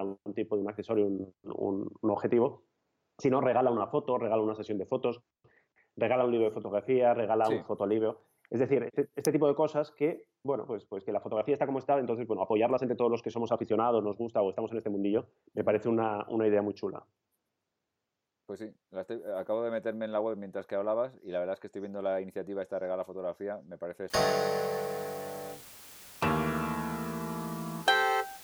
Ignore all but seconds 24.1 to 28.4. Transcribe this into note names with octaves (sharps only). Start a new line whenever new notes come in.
G2 D3 F#3 A3 D#5 A#5
D#2 C#3 E3 A3 A#3
G4 A4 C5 G5